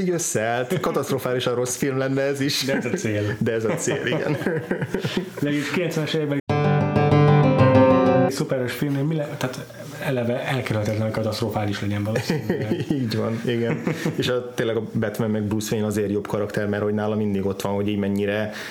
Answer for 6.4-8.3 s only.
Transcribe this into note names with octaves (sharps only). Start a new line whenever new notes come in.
D3
G3
D4
D3
D3
G3
C4
C3 C5
C3
F#3
C4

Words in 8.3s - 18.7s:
szuperes filmnél mi le, tehát eleve elkerülhetetlen, hogy katasztrofális legyen valószínűleg. így van, igen. És a, tényleg a Batman meg Bruce Wayne azért jobb karakter, mert hogy nála mindig ott van, hogy így mennyire